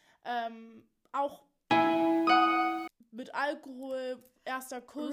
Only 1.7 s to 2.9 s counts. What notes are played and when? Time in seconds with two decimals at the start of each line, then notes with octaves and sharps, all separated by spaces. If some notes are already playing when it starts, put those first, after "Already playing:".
1.71 E4 G#5
2.27 F#5 D#6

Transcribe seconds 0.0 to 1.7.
Ähm, auch